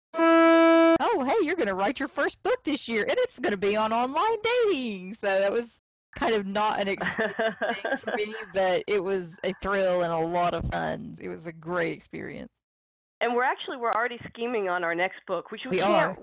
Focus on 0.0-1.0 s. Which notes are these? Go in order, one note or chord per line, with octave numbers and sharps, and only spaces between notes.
E4